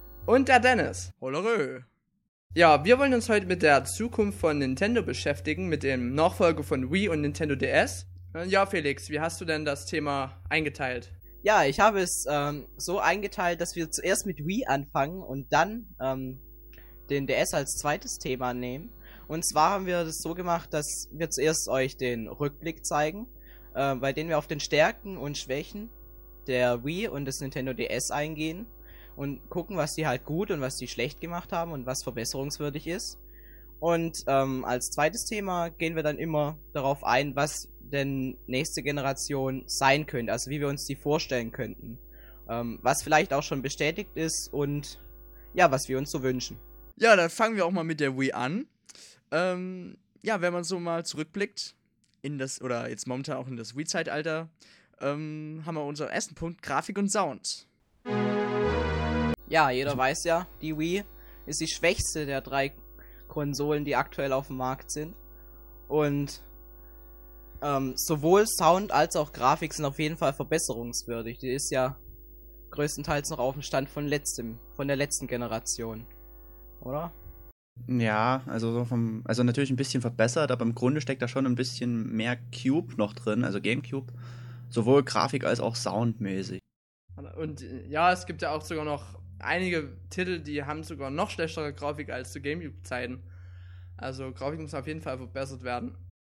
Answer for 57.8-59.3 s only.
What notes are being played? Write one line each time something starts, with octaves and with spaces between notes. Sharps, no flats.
B2 G#3 B3 G#4
D#2 D#3 A#3 B4
B4